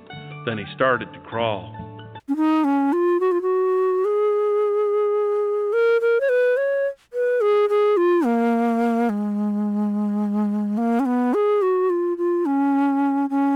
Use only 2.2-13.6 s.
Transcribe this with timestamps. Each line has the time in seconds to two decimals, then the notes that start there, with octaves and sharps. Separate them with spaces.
2.29 C#4
2.37 D#4
2.64 C#4
2.93 F4
3.20 F#4
3.32 F4
3.42 F#4
4.05 G#4
5.73 A#4
6.01 A#4
6.20 C#5
6.29 B4
6.57 C#5
7.13 B4
7.41 G#4
7.69 G#4
7.97 F4
8.25 A#3
9.09 G#3
10.77 A#3
11.00 C#4
11.06 B3
11.34 G#4
11.62 F#4
11.90 F4
12.18 F4
12.46 C#4
13.30 C#4